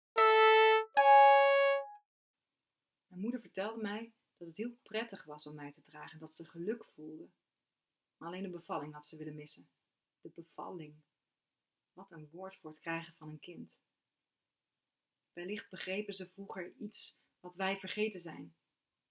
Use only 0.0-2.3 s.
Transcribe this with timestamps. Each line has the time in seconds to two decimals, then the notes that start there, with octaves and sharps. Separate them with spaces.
0.18 A4 E5
0.97 C#5 G#5